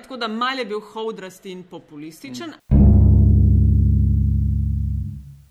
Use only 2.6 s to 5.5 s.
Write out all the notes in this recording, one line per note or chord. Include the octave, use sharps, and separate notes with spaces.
C#2 G2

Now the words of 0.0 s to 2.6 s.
Tako da mal je bil hodrast in populističen, mm.